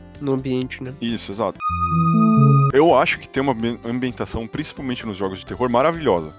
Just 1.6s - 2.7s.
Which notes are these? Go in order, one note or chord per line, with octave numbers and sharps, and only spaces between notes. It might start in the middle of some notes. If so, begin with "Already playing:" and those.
Already playing: D#6
F2
E3
A3
C#3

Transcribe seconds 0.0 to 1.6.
no ambiente, né? Isso, exato.